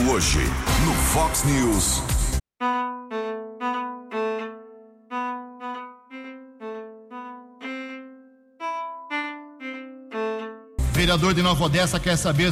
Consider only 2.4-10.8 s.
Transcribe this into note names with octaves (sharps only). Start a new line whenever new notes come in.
B3
A3
B3
A3
B3
B3
C4
A3
B3
C4
E4
D4
C4
A3